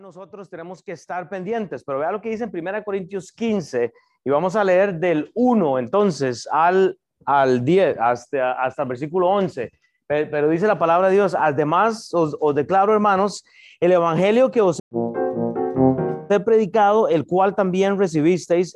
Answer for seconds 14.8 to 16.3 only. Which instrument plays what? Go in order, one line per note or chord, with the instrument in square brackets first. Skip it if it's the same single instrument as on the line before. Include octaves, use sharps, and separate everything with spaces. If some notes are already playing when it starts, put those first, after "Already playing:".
[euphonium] A#2 [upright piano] F3
[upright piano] C4 F#4 A4 C5
[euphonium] A#2 [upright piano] F3
[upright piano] C4 F#4 A4 C5
[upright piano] F2 [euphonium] C3
[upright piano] D#3 F#3 A#3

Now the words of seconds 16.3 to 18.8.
he predicado, el cual también recibisteis,